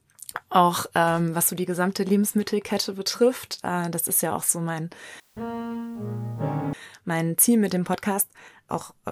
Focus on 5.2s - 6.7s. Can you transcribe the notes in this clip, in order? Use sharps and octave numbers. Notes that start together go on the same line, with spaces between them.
A#3
A#2 G#3
D3 D#3 G3 C4 C#4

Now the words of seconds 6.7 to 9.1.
mein Ziel mit dem Podcast, auch